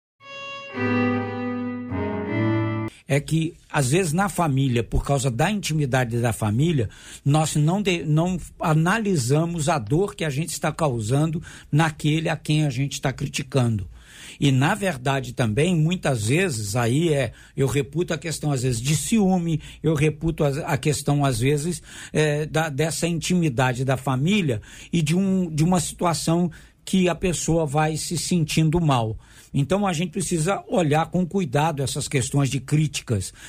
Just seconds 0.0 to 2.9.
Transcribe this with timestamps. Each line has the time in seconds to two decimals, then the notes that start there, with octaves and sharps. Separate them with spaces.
0.23 C#5
0.73 G#2 B3 G4
1.19 B3
1.89 F#2 G#3
2.25 A2 D4 E4